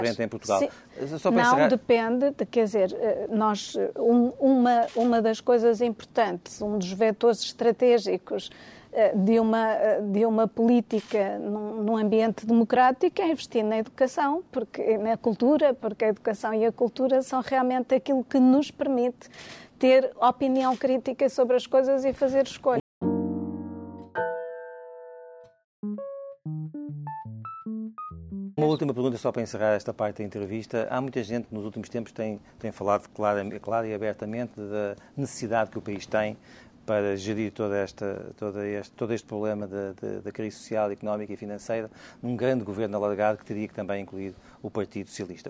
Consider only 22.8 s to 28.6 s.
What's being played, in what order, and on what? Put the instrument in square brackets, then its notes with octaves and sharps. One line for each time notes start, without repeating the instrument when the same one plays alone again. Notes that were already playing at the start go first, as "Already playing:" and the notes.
[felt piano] F#2 A#3 D4 D#4
B4 E5 A5 F#6 G6
[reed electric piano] G#3
C#5
D#3
D4
D3
A5
A2
E6
A3
D#6
E2
G3